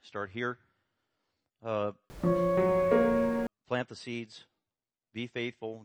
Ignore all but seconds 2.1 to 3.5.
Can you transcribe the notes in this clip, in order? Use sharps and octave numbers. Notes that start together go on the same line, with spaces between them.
F3 C#5
F#3
A#3